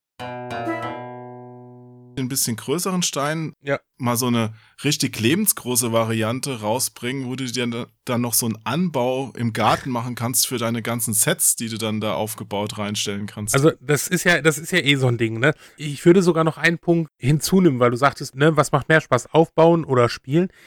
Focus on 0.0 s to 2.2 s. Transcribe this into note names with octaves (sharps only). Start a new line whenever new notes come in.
B2
A#2
E4
B2